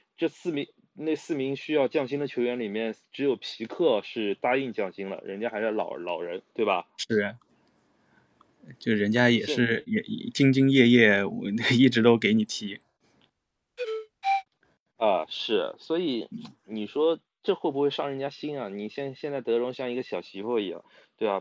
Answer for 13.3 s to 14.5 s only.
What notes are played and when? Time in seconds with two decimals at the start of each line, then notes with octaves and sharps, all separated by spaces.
13.78 B4
13.86 A4
14.24 G5